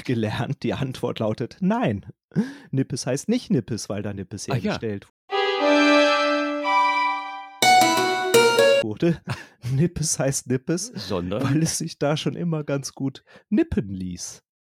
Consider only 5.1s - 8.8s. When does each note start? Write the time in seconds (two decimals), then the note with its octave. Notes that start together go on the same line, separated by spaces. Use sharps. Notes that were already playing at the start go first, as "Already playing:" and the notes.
5.31 G4 G#4 B4
5.61 D4 E5 G#5 D6 E6 G6
6.63 G5 B5 D6
6.99 G5
7.62 F#5
7.81 E4
7.97 F#4
8.34 A#4
8.58 C#5